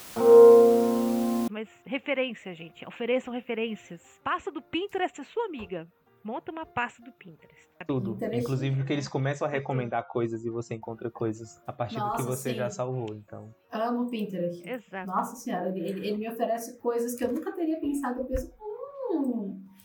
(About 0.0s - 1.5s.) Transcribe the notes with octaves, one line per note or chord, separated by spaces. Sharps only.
A#2 A#3 C4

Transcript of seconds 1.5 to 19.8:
Mas referência, gente. Ofereçam referências. Passa do Pinterest é sua amiga. Monta uma pasta do Pinterest. Tudo. Interessante. Inclusive porque eles começam a recomendar coisas e você encontra coisas a partir do que Nossa, você sim. já salvou. Então, Amo o Pinterest. Exato. Nossa senhora, ele, ele- ele me oferece coisas que eu nunca teria pensado. Eu penso, hum,